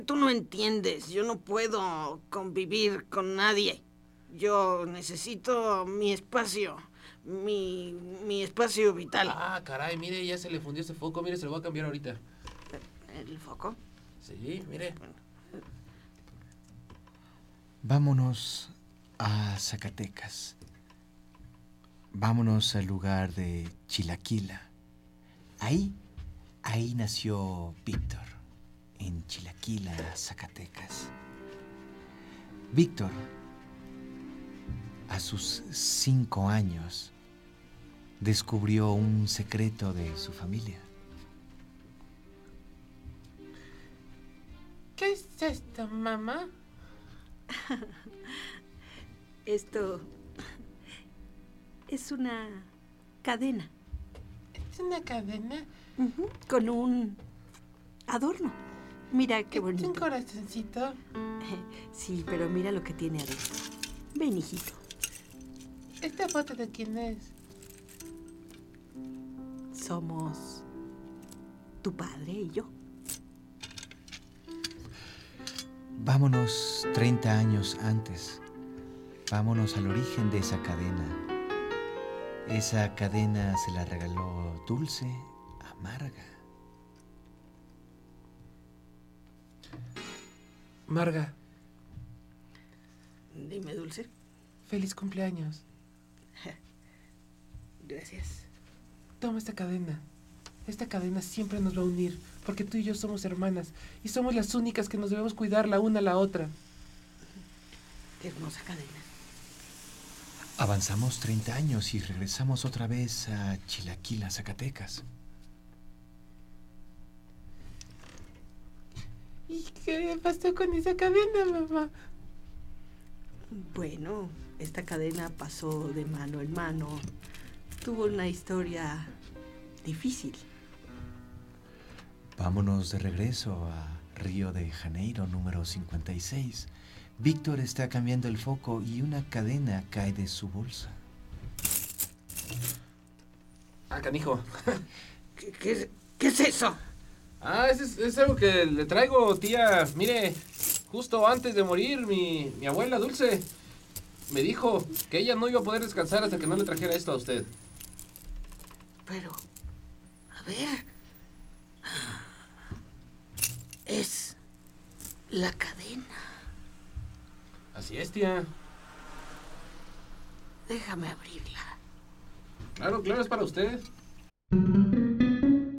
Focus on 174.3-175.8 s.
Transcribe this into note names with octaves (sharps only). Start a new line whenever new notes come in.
B2 F#3
F#3
G3
B3
A#3
B3
C#4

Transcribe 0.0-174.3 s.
tú no entiendes. Yo no puedo convivir con nadie. Yo necesito mi espacio. Mi, mi espacio vital. Ah, caray, mire, ya se le fundió ese foco. Mire, se lo voy a cambiar ahorita. ¿El foco? Sí, mire. Vámonos a Zacatecas. Vámonos al lugar de Chilaquila. Ahí, ahí nació Víctor, en Chilaquila, Zacatecas. Víctor, a sus cinco años, descubrió un secreto de su familia. ¿Qué es esto, mamá? Esto es una cadena ¿Es una cadena? con un adorno. Mira qué ¿Es un bonito. corazoncito? Sí, pero mira lo que tiene adentro. Ven, hijito. ¿Esta foto de quién es? Somos tu padre y yo. Vámonos 30 años antes. Vámonos al origen de esa cadena. Esa cadena se la regaló Dulce a Marga. Marga, Dime, Dulce. feliz cumpleaños. Gracias. Toma esta cadena. Esta cadena siempre nos va a unir, porque tú y yo somos hermanas y somos las únicas que nos debemos cuidar la una a la otra. Qué hermosa cadena. Avanzamos 30 años y regresamos otra vez a Chilaquila, Zacatecas. ¿Y qué pasó con esa cadena, mamá? Bueno, esta cadena pasó de mano en mano. Tuvo una historia difícil. Vámonos de regreso a Río de Janeiro número 56. Víctor está cambiando el foco y una cadena cae de su bolsa. Ah, canijo. ¿Qué, qué- qué es eso? Ah, es, es- es algo que le traigo, tía. Mire, justo antes de morir, mi, mi abuela Dulce me dijo que ella no iba a poder descansar hasta que no le trajera esto a usted. Pero, a ver. Es la cadena. Así es, tía. Déjame abrirla. Claro, claro, es para usted.